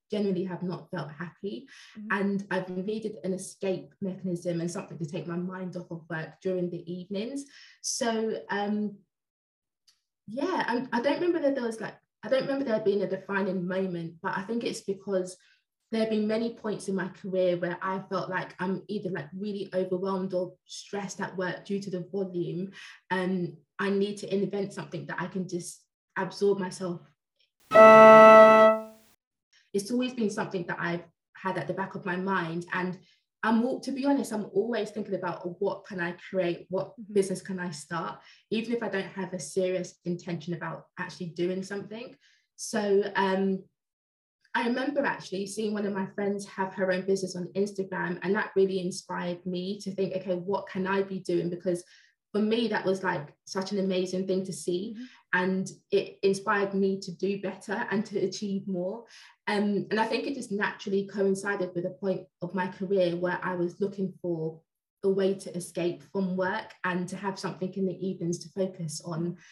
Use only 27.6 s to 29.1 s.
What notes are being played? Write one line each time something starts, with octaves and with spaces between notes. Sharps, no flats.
A3 E5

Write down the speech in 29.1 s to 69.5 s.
It's always been something that I've had at the back of my mind. And I'm to be honest, I'm always thinking about what can I create, what mm-hmm. business can I start, even if I don't have a serious intention about actually doing something. So um, I remember actually seeing one of my friends have her own business on Instagram, and that really inspired me to think, okay, what can I be doing? Because for me, that was like such an amazing thing to see. Mm-hmm. And it inspired me to do better and to achieve more. Um, and I think it just naturally coincided with a point of my career where I was looking for a way to escape from work and to have something in the evenings to focus on.